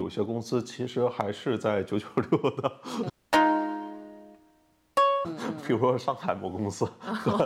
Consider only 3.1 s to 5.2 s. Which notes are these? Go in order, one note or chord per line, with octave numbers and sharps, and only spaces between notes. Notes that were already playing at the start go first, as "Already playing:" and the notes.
G#3 D#4 F4
C#5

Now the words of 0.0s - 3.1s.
有些公司其实还是在九九六的，